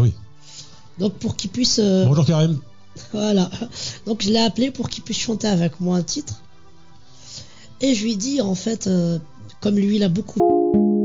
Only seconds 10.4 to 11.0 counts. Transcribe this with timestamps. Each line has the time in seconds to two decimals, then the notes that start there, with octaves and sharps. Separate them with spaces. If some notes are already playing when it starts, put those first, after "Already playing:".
Already playing: F4 G#4
10.50 D4
10.74 G#3